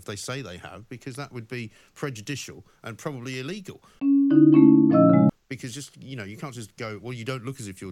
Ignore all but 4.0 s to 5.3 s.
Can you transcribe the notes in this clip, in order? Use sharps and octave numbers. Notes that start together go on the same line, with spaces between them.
C#4
D3 D#4 E4
A3 A#3 C#4 E4
A#2 F3 C#4 D#5 E6
C#3 G#3